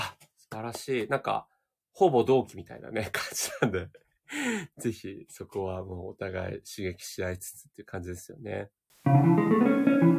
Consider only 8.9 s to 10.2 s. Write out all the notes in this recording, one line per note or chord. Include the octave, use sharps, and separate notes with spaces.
C#3
D3
E3
G#3
A3
B3
C#4
C#4
E3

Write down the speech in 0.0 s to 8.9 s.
あ、素晴らしい。なんか、ほぼ同期みたいなね、 感じなんでぜひ、そこはもうお互い刺激し合いつつっていう感じですよね。